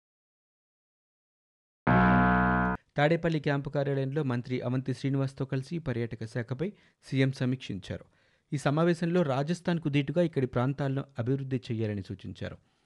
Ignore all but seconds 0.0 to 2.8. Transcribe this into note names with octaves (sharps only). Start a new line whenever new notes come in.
B1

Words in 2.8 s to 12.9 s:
తాడేపల్లి క్యాంపు కార్యాలయంలో మంత్రి అవంతి శ్రీనివాస్తో కలిసి పర్యాటక శాఖపై సీఎం సమీక్షించారు. ఈ సమావేశంలో రాజస్థాన్కు దీటుగా ఇక్కడి ప్రాంతాలను అభివృద్ధి చేయాలని సూచించారు.